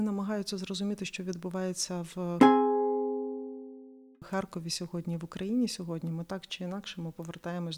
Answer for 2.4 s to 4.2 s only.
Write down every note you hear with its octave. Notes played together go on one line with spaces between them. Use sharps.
C4 G#4 G#5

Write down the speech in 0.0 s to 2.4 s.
намагаються зрозуміти, що відбувається в